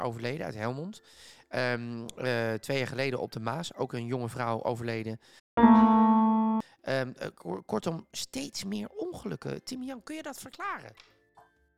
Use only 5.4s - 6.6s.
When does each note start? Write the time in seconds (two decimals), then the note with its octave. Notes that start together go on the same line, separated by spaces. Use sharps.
5.57 A#3
5.63 A3